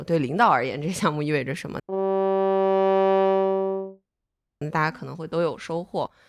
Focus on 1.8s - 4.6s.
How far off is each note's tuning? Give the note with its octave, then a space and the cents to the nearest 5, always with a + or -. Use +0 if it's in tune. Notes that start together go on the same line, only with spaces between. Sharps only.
G3 -30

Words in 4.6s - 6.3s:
那大家可能会都有收获。